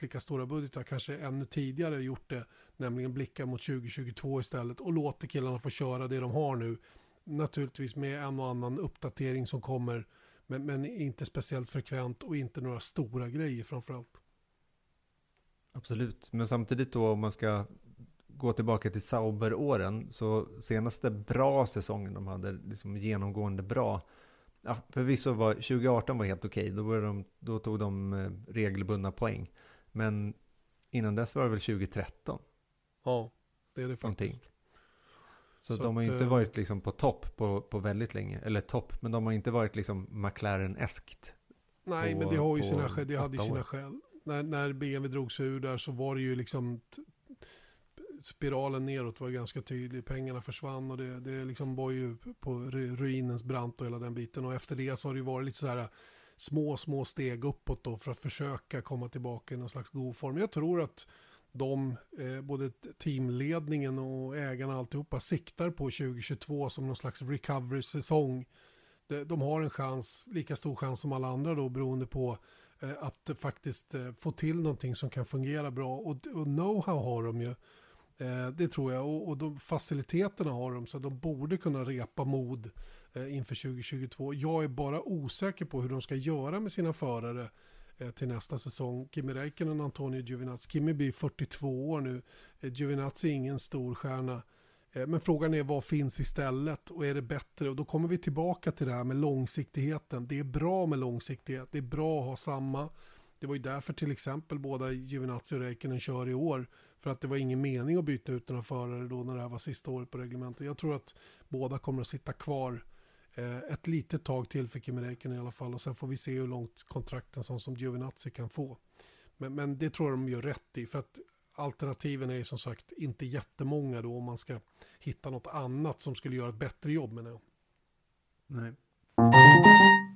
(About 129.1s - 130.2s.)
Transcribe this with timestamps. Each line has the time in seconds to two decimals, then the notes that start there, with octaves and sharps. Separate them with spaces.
129.18 A#2
129.33 C3 A#5
129.45 D3
129.54 F3
129.65 G#3 A#5
129.80 G3